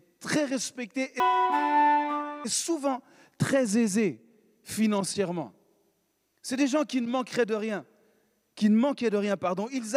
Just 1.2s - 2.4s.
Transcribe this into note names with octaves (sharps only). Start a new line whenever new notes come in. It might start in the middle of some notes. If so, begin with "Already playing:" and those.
Already playing: F#4 B5
D4 A5
D6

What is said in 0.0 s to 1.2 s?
très respectées